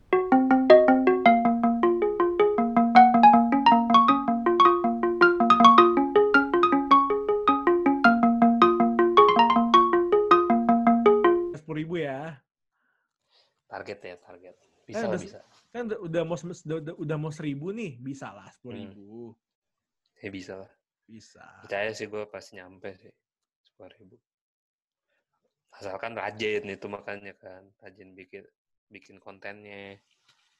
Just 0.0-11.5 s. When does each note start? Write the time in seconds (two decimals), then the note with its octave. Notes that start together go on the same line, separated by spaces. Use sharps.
0.13 F#4
0.32 C4
0.51 C4
0.70 F#4 D#5
0.88 C4
1.07 F#4
1.26 A#3 F5
1.45 A#3
1.63 A#3
1.83 F4
2.02 G#4
2.20 F4
2.40 G#4
2.58 A#3
2.77 A#3
2.95 A#3 F#5
3.14 A#3
3.23 G#5
3.33 A#3
3.52 C#4
3.66 A#5
3.72 A#3
3.90 A#3 C#6
4.08 C#4 D#6
4.28 A#3
4.46 F4
4.60 C#6
4.65 F4 D#6
4.84 A#3
5.03 F4
5.21 F4 F6
5.40 A#3
5.50 D#6
5.60 A#3 C#6
5.78 F4 D#6
5.97 C#4
6.16 G#4
6.34 C#4 F6
6.54 F4
6.63 D#6
6.72 C#4
6.91 C#4 C#6
7.10 G#4
7.29 G#4
7.48 C#4 D#6
7.67 F4
7.86 C#4
8.04 A#3 F6
8.23 A#3
8.42 A#3
8.62 F4 D#6
8.80 A#3
8.99 F4
9.17 G#4 C#6
9.29 C6
9.36 A#3 A#5
9.50 C6
9.56 A#3
9.74 F4 C#6
9.93 F4
10.12 G#4
10.31 F4 D#6
10.50 A#3
10.69 A#3
10.87 A#3
11.06 G#4
11.24 F4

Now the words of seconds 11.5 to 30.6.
10 ribu ya. target ya target Eh, bisa lah udah- bisa Kan udah- mau udah, udah mau seribu nih, bisa lah 10 Hmm. ribu. ya bisa lah Bisa. percaya sih gue pasti nyampe sih sepuluh ribu asalkan rajin itu makanya kan rajin bikin bikin kontennya